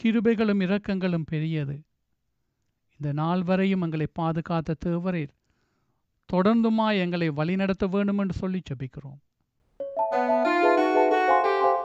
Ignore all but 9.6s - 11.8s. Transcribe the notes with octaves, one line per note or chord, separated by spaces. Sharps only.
C#5
E5 A5
B3 C#5
E5 A5
D#4 F4
G#4 B4 E5 A5
D#4 F#4
G#4 B4 E5 A5
F#4 A4
C5 F5 G#5 C6
G4 A4
C5 F5 G#5 C6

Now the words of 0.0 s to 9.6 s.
கிருபைகளும் இரக்கங்களும் பெரியது. இந்த நாள் வரையும் எங்களை பாதுகாத்த தேவரீர் தொடர்ந்துமா எங்களை வழிநடத்த வேண்டும் என்று சொல்லி ஜெபிக்கிறோம்.